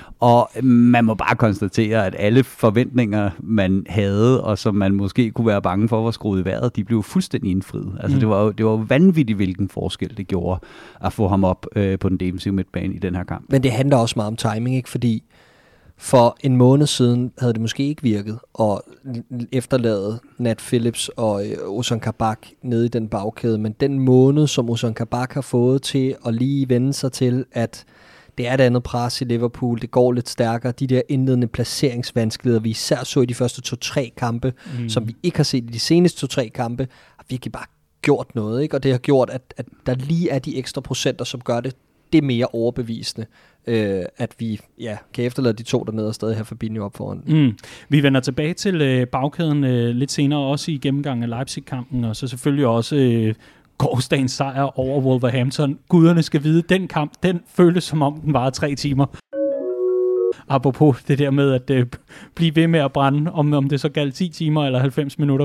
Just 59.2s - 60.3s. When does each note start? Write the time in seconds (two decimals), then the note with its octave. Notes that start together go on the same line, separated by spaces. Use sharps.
59.33 D#4 C#5
59.47 C#4 B4 D#5
59.61 F#4
59.70 B4
59.75 F#4
59.88 B4
60.16 A#4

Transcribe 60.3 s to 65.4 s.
Apropos det der med at øh, blive ved med at brænde, om, om det så galt 10 timer eller 90 minutter